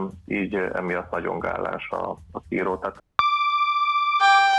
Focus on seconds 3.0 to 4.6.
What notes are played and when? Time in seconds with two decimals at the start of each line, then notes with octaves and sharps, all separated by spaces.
3.19 D6
4.21 G5